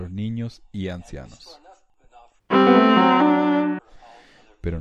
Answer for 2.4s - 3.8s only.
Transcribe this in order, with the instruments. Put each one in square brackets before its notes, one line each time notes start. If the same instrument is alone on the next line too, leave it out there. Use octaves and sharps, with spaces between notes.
[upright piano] G3 [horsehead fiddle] C4
[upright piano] B3
A3
F#3
[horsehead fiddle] D4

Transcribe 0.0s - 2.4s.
los niños y ancianos.